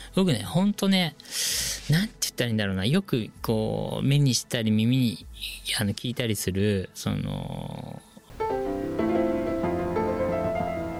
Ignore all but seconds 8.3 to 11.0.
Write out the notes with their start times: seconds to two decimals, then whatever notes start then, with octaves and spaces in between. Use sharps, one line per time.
8.40 A4
8.50 C4 G4
8.66 G2
8.83 E3
8.99 A3 E4
9.09 F4
9.15 C4 E4
9.31 G2
9.47 C4 E4
9.63 F2 F4
9.79 E3 F4
9.96 A3 A4
10.07 C5
10.12 C4
10.19 C5
10.28 F2 E5
10.44 F2 E5
10.55 F2 F5
10.67 E5
10.76 E3